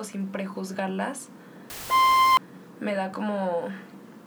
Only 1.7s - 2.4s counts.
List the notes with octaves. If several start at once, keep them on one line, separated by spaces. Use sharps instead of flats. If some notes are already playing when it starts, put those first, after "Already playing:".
C6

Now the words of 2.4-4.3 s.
me da como